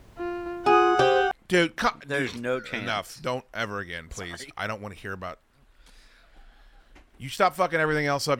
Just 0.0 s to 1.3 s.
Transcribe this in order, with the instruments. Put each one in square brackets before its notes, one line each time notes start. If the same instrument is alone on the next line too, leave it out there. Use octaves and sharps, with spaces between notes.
[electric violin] F4
[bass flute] F4 [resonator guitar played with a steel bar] G#4 [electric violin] F#5
[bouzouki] G4 [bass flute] C5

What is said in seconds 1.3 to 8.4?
dude. co- There's dude, no chance. Enough. Don't ever again, please. I don't want to hear about. You stop fucking everything else up.